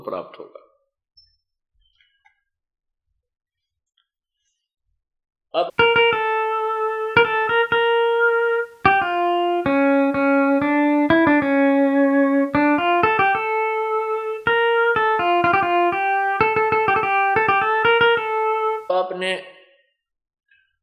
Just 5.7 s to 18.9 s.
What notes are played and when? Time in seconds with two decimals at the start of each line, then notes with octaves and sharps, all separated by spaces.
5.79 A#4
5.96 A#4
6.13 A4
7.17 A#4
7.25 A4
7.49 A#4
7.72 A#4
8.86 G4
9.02 F4
9.66 C#4
10.14 C#4
10.62 D4
11.10 E4
11.27 D4
11.42 C#4
12.55 D4
12.78 F4
13.03 A4
13.19 G4
13.35 A4
14.47 A#4
14.96 A4
15.19 F4
15.44 F4
15.53 G4
15.63 F4
15.92 G4
16.41 A4
16.56 A4
16.72 A4
16.88 G4
16.96 A4
17.03 G4
17.36 A4
17.48 G4
17.61 A4
17.85 A#4
18.01 A#4
18.17 A4